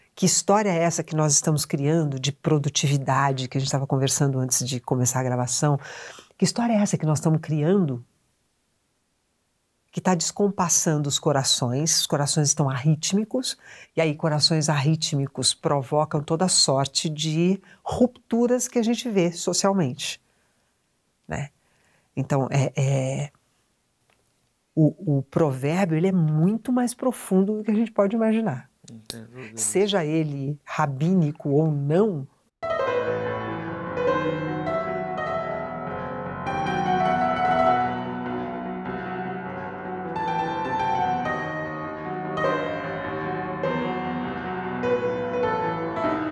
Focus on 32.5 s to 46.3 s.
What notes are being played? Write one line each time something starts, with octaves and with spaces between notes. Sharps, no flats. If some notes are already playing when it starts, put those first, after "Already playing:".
E5
D#5
C5
A2 B4
A1
A2
E3
F#1
F#1
B4
D#3 C5
D#3
F#3
D#2 E5
F#3
F#3
D#5
E1 E5
E1
E1
F#1
F#1
F#1
D#2 G5
F#3 G5
F#3 F#5
E5
E2 F#5
E1 E5
F#5
E2 E5
F#5
E5
B2 F#5
F#3
B2
B1
B1
F#3
C2
F#3
C2
G1
G1
F#3
E3
A5
E3 G5
A5
F#1
C3 A5
G5
F#3
F#5
E2
D#2 D#5
D#2
D#2
D#2
F#3
D#2
D#5
G2 C5
A1
A1
D#2
F#3
D#2
E2 C5
F#3
E2
C2
F#3
B2
A2 B4
B1
B1
B4
A1 A4
E3
A2
E4
C2 D#4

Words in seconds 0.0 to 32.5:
Que história é essa que nós estamos criando de produtividade, que a gente estava conversando antes de começar a gravação? Que história é essa que nós estamos criando? Que está descompassando os corações, os corações estão arrítmicos, e aí corações arrítmicos provocam toda sorte de rupturas que a gente vê socialmente. Né? Então, é, é o, o provérbio ele é muito mais profundo do que a gente pode imaginar. Seja ele rabínico ou não,